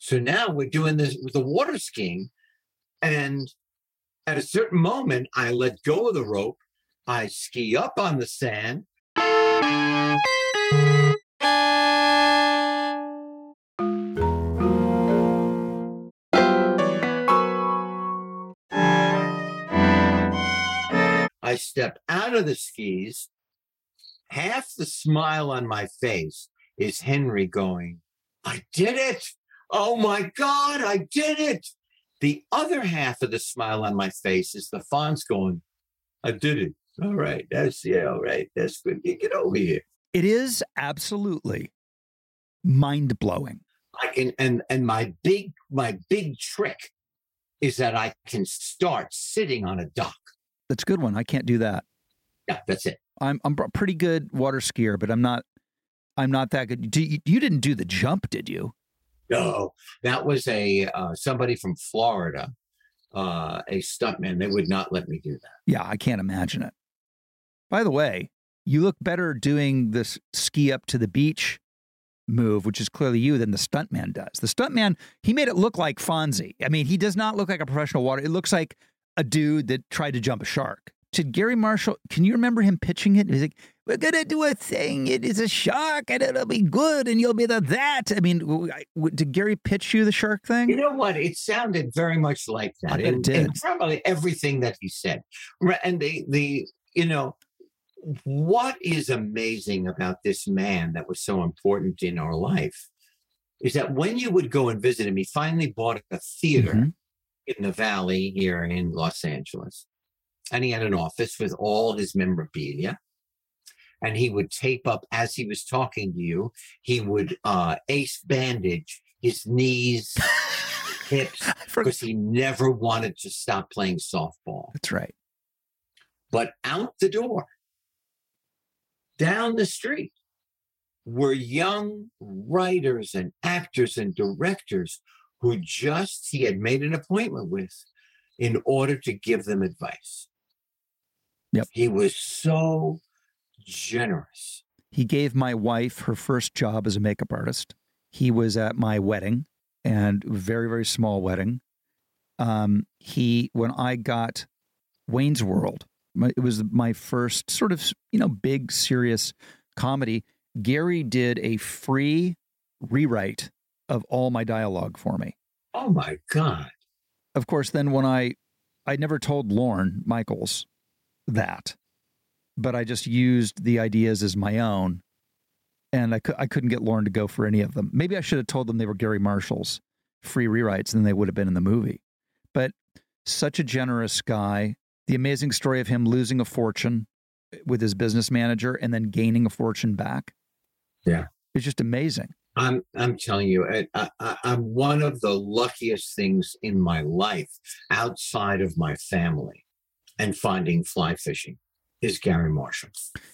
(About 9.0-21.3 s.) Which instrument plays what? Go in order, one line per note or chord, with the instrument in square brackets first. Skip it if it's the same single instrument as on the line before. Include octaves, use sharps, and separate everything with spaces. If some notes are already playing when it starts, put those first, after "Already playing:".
[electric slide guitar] E4 F5 [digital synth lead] A4
[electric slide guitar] D3 D4 [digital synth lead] G#5
[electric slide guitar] C5 [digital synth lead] B6
[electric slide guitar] G#4
[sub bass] D3
[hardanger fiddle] D4 G#5
[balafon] G#3 F4
[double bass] E2 [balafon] G#4 A#5
[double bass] F3 A#3 [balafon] G3 F4 F#4
[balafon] G#4 D5
[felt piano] F#3 G3 B3 [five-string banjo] F4 G4 C5 [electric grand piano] E5 E6
[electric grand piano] E3 C#5 D5
[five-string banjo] B3 [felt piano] B6
[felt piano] F#3 A#4 C5 [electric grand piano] G#5 B5 E6 [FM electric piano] C#6
[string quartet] D3 F3 G3 G#5 A5
D#5
F2 G3 B3 D4 E4
F#5 C6
C#3 F3 A#3 A4 D#5 A6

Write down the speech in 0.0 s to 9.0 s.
So now we're doing this with the water skiing. And at a certain moment, I let go of the rope. I ski up on the sand.